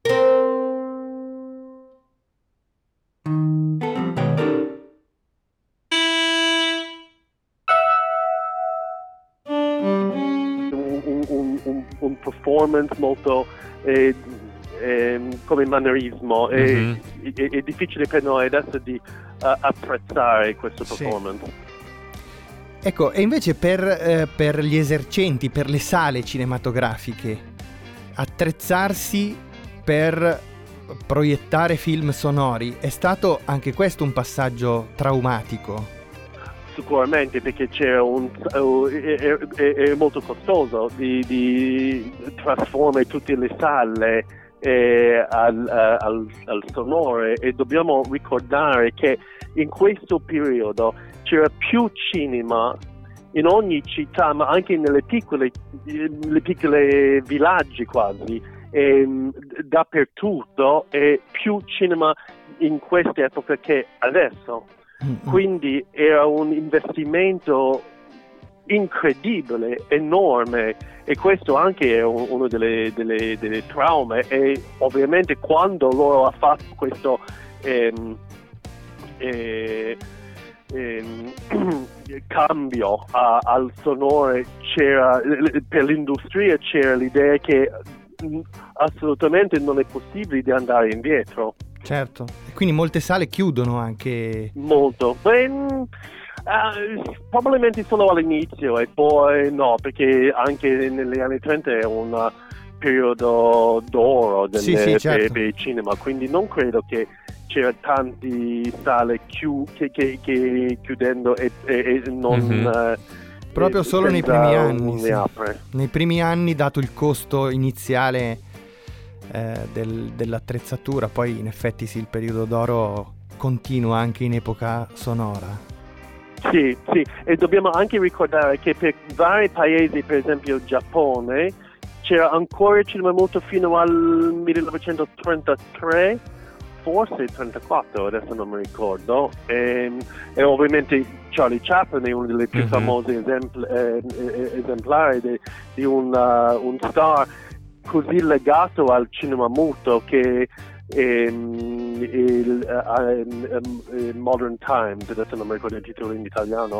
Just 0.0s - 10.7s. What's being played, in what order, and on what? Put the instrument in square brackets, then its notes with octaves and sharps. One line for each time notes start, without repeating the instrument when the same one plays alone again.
[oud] C4 A#4
[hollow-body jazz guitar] D#3
B3 A4
F3 G3 C4
B2 D#3 G#3 B4 C#5 G5
C#4 D#4 G4 A4 A#4 D5
[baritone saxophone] E4
[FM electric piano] E5 F#5 E6
[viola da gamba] D4
G3
C#4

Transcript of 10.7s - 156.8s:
un, un- un- un performance molto eh, ehm, come mannerismo, è- Mhm. è, è difficile per noi adesso di eh, apprezzare questo Sì. performance. Ecco, e invece per, eh, per gli esercenti, per le sale cinematografiche, attrezzarsi per proiettare film sonori è stato anche questo un passaggio traumatico. Sicuramente perché c'era un uh, è, è- è- è molto costoso di, di trasformare tutte le sale eh, al, al- al sonore e dobbiamo ricordare che in questo periodo c'era più cinema in ogni città ma anche nelle piccole, le piccole villaggi quasi ehm, dappertutto e più cinema in questa epoca che adesso. Quindi era un investimento incredibile, enorme e questo anche è un- uno delle, delle, delle traume e ovviamente quando loro ha fatto questo ehm, eh, ehm, cambio a- al sonore c'era per l'industria c'era l'idea che mm, assolutamente non è possibile di andare indietro Certo. E quindi molte sale chiudono anche. Molto. Beh, eh, probabilmente solo all'inizio e poi no, perché anche negli anni 30 è un periodo d'oro del, Sì, sì, certo. per, il cinema, quindi non credo che c'era tanti sale chiu- che, che- che chiudendo e, e- e non... Mhm. eh, Proprio solo nei primi anni. sì. Nei primi anni, dato il costo iniziale eh, del- dell'attrezzatura, poi in effetti sì, il periodo d'oro continua anche in epoca sonora. Sì, sì, e dobbiamo anche ricordare che per vari paesi, per esempio il Giappone, c'era ancora il cinema muto fino al 1933, forse 34, adesso non mi ricordo, e, e ovviamente Charlie Chaplin è uno dei più Mhm. famosi esempl- eh, eh, esemplari di, di un, uh, un star così legato al cinema muto che ehm, il uh, um, um, Modern Times, adesso non mi ricordo il titolo in italiano.